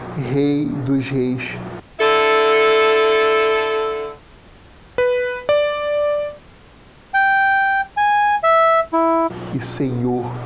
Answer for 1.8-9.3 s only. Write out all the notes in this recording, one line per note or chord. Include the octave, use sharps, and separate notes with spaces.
D3 E4 A4
B4
D5
G5
G#5
E5
E4